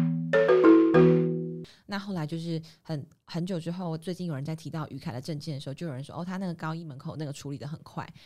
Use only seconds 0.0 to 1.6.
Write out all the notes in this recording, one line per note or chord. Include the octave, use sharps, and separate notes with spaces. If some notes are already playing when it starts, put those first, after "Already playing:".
Already playing: E3 B3
A4 C#5
F#4 B4
E4 A4
E3 B3 F#4 B4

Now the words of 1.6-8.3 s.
那后来就是很很久之后，最近有人在提到于凯的证件的时候，就有人说：“哦，他那个高一门口那个处理的很快。”